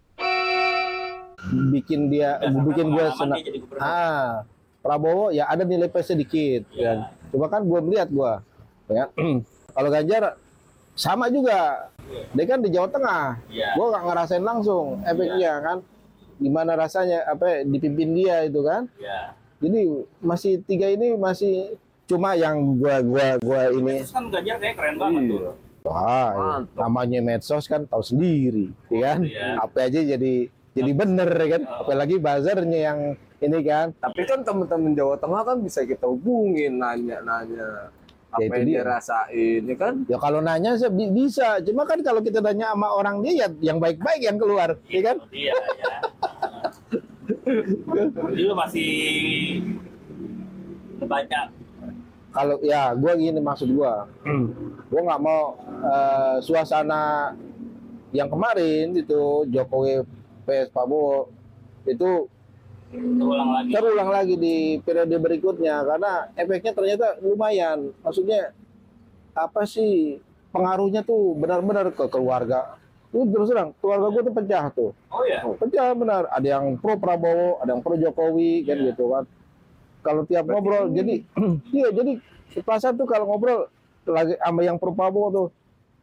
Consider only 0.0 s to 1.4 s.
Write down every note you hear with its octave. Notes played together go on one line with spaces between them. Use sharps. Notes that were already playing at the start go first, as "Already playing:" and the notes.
F#4 F5 E6 D7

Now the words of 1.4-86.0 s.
bikin dia Ya, karena bikin gua pengalaman senang ah Prabowo ya ada nilai plus sedikit Iya. kan cuma kan gua melihat gua ya kalau Ganjar sama juga dia kan di Jawa Tengah Iya. gua nggak ngerasain langsung efeknya kan gimana rasanya apa dipimpin dia itu kan Ya. jadi masih tiga ini masih cuma yang gua gua gua ini kan Ganjar kayak keren banget tuh. Iya. Wah, Mantap. namanya medsos kan tahu sendiri, ya kan? Iya. Apa aja jadi jadi bener ya kan? Apalagi buzzernya yang ini kan. Tapi kan teman-teman Jawa Tengah kan bisa kita hubungin nanya-nanya apa Ya, yang dia. dia rasain, ya kan? Ya kalau nanya sih bi- bisa, cuma kan kalau kita nanya sama orang dia ya yang baik-baik yang keluar, ya kan? Iya, ya. Lu masih banyak Kalau ya gua gini maksud gua, gua nggak mau eh, suasana yang kemarin itu Jokowi PS Prabowo itu terulang lagi. terulang lagi di periode berikutnya karena efeknya ternyata lumayan. Maksudnya apa sih pengaruhnya tuh benar-benar ke keluarga. Itu terus terang keluarga gue tuh pecah tuh. Oh ya. Pecah benar. Ada yang pro Prabowo, ada yang pro Jokowi kan Iya. gitu kan. Kalau tiap ngobrol jadi iya jadi perasaan tuh kalau ngobrol lagi sama yang pro Prabowo tuh